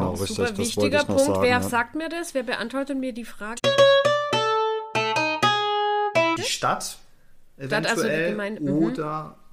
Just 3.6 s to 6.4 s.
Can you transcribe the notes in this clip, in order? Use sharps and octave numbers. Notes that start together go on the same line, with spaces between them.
C#5
C#5
D5
A4
A3
D#4
G#4
E4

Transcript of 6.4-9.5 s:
Die Stadt Stadt, also die eventuell Gemeinde, mhm. oder